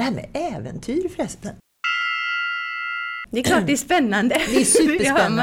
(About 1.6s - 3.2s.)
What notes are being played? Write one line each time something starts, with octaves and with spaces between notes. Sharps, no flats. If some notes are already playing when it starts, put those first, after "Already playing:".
E6 F6 B6 C7 E7 F7